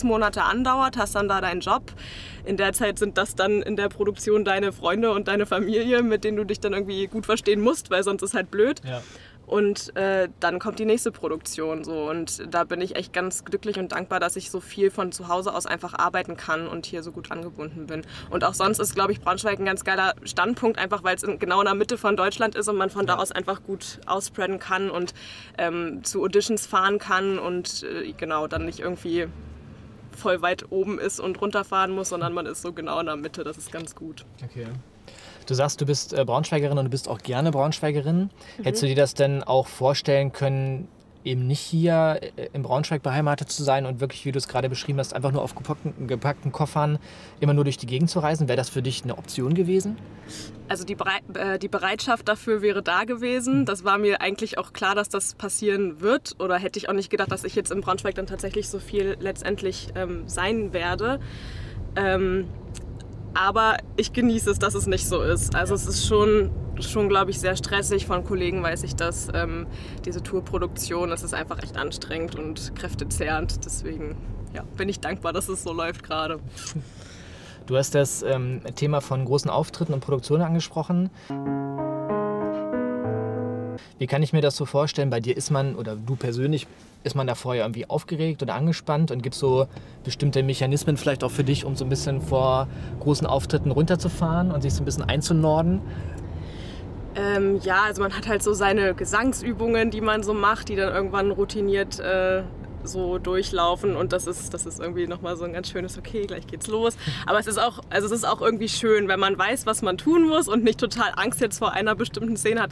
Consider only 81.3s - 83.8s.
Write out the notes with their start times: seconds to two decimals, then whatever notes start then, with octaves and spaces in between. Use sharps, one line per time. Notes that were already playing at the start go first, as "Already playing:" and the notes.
Already playing: C#3
81.46 C#3
81.78 D#4
82.09 G#3
82.41 D#4
82.73 B3
83.04 A2
83.36 B3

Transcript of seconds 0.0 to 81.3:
Monate andauert, hast dann da deinen Job. In der Zeit sind das dann in der Produktion deine Freunde und deine Familie, mit denen du dich dann irgendwie gut verstehen musst, weil sonst ist halt blöd. Ja. Und äh, dann kommt die nächste Produktion so. Und da bin ich echt ganz glücklich und dankbar, dass ich so viel von zu Hause aus einfach arbeiten kann und hier so gut angebunden bin. Und auch sonst ist, glaube ich, Braunschweig ein ganz geiler Standpunkt, einfach weil es genau in der Mitte von Deutschland ist und man von ja. da aus einfach gut ausspreaden kann und ähm, zu Auditions fahren kann und äh, genau dann nicht irgendwie voll weit oben ist und runterfahren muss, sondern man ist so genau in der Mitte. Das ist ganz gut. Okay. Du sagst, du bist äh, Braunschweigerin und du bist auch gerne Braunschweigerin. Mhm. Hättest du dir das denn auch vorstellen können, eben nicht hier äh, im Braunschweig beheimatet zu sein und wirklich, wie du es gerade beschrieben hast, einfach nur auf gepackten, gepackten Koffern immer nur durch die Gegend zu reisen? Wäre das für dich eine Option gewesen? Also die, Bereit äh, die Bereitschaft dafür wäre da gewesen. Mhm. Das war mir eigentlich auch klar, dass das passieren wird. Oder hätte ich auch nicht gedacht, dass ich jetzt in Braunschweig dann tatsächlich so viel letztendlich ähm, sein werde. Ähm, aber ich genieße es, dass es nicht so ist. Also es ist schon, schon glaube ich, sehr stressig. Von Kollegen weiß ich das. Ähm, diese Tourproduktion, das ist einfach echt anstrengend und kräftezehrend. Deswegen ja, bin ich dankbar, dass es so läuft gerade. Du hast das ähm, Thema von großen Auftritten und Produktionen angesprochen.